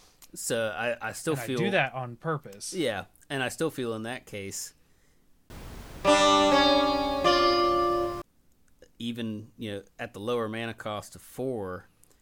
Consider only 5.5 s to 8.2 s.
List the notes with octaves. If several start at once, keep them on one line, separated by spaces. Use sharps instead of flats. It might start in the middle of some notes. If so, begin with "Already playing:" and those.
G3 D4
C#4
F4 D5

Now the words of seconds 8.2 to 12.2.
even you know at the lower mana cost of four